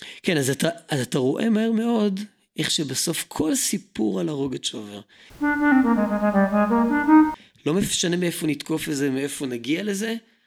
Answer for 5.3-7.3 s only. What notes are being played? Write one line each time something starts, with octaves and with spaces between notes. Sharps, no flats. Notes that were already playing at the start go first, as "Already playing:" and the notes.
D4
D4
C4
A#3
G#3
G#3
G#3
G3
G#3
A#3
D4
D#4